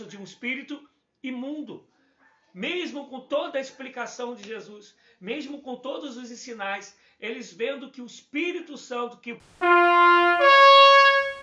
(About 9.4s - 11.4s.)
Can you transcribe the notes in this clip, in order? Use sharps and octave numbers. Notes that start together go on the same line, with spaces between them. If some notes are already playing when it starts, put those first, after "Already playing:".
F4
C#5